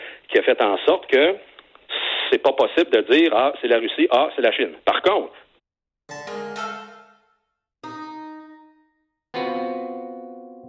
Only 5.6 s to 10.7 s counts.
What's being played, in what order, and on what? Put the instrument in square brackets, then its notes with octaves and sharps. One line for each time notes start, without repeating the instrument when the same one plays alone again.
[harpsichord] D3 A5
[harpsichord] G#3 [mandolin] A#3
[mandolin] A3 A4 F5
[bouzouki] D#4
[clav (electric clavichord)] B3 C4 F4 F#4 B4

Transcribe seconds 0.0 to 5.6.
qui a fait en sorte que c'est pas possible de dire ah c'est la Russie, ah c'est la Chine. Par contre,